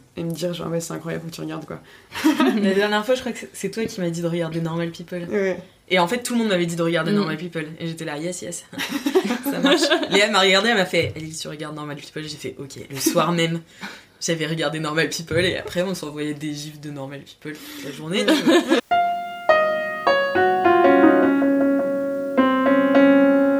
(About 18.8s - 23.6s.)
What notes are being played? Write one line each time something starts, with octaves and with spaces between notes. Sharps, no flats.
F5
D#5
C#5
F#4
F4
C#4
D#4
C#4
C#4
C#4
C#4
C4
C#4
C#4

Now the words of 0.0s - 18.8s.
et me dire genre ouais c'est incroyable que tu regardes quoi. La dernière fois, je crois que c'est- c'est toi qui m'as dit de regarder Normal People. Ouais. Et en fait, tout le monde m'avait dit de regarder Mm. Normal People. Et j'étais là, yes, yes. ça marche. Léa m'a regardé, elle m'a fait, Alice, tu regardes Normal People? J'ai fait, ok. Le soir même, j'avais regardé Normal People. Et après, on s'envoyait des gifs de Normal People toute la journée.